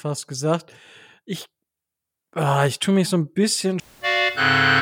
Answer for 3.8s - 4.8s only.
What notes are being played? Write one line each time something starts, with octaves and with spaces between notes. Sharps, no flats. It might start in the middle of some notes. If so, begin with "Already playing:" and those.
F#4 D5 F5
G#2 C#3 C4 A4 F#6 G6